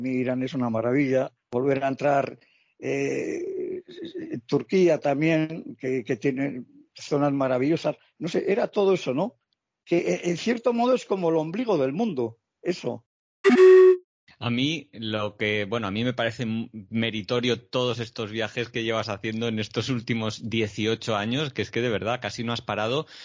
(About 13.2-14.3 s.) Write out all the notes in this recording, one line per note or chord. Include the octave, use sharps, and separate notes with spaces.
G4
B3
F#4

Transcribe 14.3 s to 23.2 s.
A mí lo que, bueno, a mí me parece meritorio todos estos viajes que llevas haciendo en estos últimos 18 años, que es que de verdad casi no has parado,